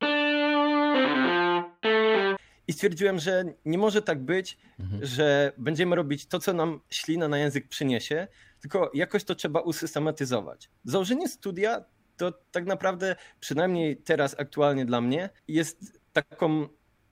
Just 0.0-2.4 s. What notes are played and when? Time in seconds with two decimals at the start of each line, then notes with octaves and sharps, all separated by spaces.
0.03 D4
0.94 C4
1.05 D3
1.15 C3
1.24 F3
1.85 A3
2.15 G3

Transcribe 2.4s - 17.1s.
i stwierdziłem, że nie może tak być, mhm. że będziemy robić to, co nam ślina na język przyniesie, tylko jakoś to trzeba usystematyzować. Założenie studia to tak naprawdę, przynajmniej teraz aktualnie dla mnie, jest taką